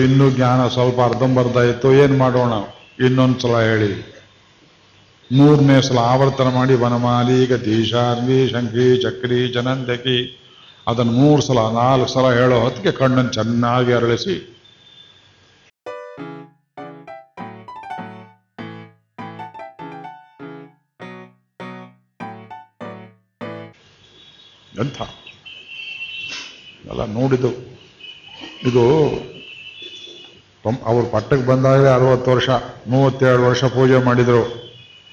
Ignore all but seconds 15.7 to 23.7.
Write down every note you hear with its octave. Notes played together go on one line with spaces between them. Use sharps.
B4 D5
C#3 E3
C#3 E3 D5 F#5
E5 G5
A2 F#3 G5 B5
B5
A5
G5
F#5 A5
A2 F#3
A2 E3
A2 E3 G5 B5
F#5 A5
A5
E5 G5
C#3 E3 A5
G5
F#5 A5
C#3 E3
B2 F#3
B2 F#3
A2 F#3 G5 B5
F#5 A5
A2 F#3 B4 D5
A2 E3 B4 D5